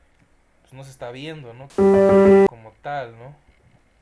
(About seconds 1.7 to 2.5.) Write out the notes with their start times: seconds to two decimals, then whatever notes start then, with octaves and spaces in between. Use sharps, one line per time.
1.78 G3
1.94 D5
2.09 G3
2.25 G3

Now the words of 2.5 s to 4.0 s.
Como tal, ¿no?